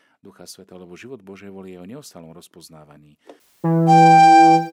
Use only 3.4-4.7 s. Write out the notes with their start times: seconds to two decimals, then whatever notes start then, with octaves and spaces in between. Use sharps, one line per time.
3.64 E3
3.87 G5